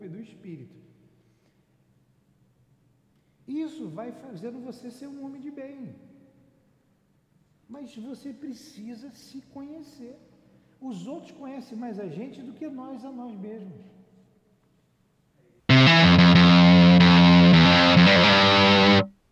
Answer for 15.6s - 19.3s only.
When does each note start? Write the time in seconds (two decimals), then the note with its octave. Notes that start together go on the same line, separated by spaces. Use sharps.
15.70 C3
15.86 E3
16.02 F2
16.18 F2
16.35 F2
17.00 F2
17.53 E2
17.65 F2
17.97 F2
18.06 G2
18.16 F2
18.23 G#2
18.29 G2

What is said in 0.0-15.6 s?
e do espírito. Isso vai fazendo você ser um homem de bem. Mas você precisa se conhecer. Os outros conhecem mais a gente do que nós a nós mesmos.